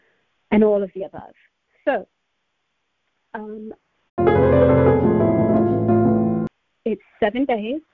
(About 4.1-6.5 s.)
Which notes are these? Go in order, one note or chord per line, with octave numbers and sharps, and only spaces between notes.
F1 F4
G#4
F2 C3 B4
C5
F1 D5
C5
F2 C3 A4
B4
B1 G#4
A2 F3 G#3
B1 E4
A2 F3 G#3
E4
A1 F4
A2 E3
A1 F4
A2 E3